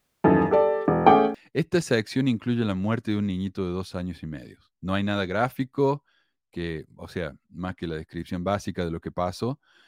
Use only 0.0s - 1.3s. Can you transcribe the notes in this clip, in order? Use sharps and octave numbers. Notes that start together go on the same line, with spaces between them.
D#1 F#2 E3 D#4 A4
G4 A4 D5
E1
A3 C#4 G#4 F#5 G5 D6